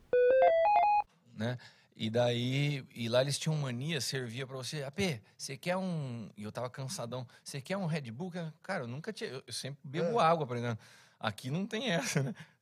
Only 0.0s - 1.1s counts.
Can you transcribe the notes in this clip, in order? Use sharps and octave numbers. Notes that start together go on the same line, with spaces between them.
B4
C5
F5
E5
G#5
F5
G#5